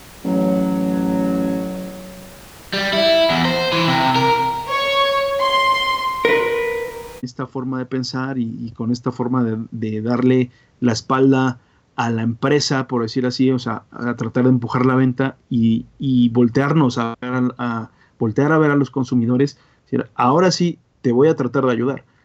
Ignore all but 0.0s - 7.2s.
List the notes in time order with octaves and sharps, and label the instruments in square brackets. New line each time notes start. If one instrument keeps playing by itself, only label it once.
[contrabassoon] A1 [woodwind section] F#3
[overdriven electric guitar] G3
E4
E2
C5
E3
C3
A#4
[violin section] C#5
C6
[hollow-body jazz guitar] A#4 B4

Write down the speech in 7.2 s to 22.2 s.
esta forma de pensar y, con esta forma de, darle la espalda a la empresa, por decir así, o sea, a tratar de empujar la venta y, voltearnos a, a, voltear a ver a los consumidores, ahora sí te voy a tratar de ayudar.